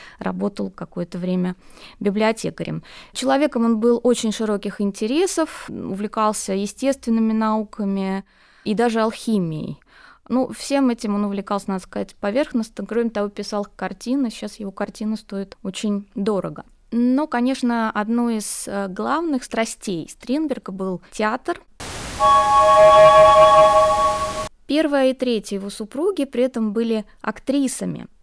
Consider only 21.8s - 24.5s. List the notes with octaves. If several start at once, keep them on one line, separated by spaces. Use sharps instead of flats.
D#5 G#5 C#6